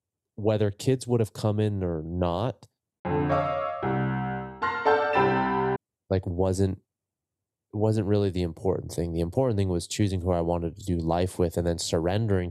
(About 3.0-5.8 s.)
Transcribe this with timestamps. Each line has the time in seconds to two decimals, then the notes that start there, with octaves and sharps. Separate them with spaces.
3.05 F2 D3
3.29 C#5 D#5 F5 D6 E6
3.83 C2
4.62 A#4 A5 C6 F6 F#6 A#6
4.85 A4 D5 F#5 A5 E6 G6
5.13 C2 C3 G5 B5 A6 E7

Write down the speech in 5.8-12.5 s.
like wasn't wasn't really the important thing. The important thing was choosing who I wanted to do life with and then surrendering